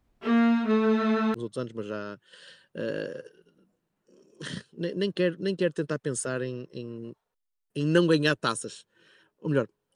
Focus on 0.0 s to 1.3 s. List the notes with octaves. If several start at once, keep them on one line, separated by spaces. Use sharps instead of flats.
A#3
A3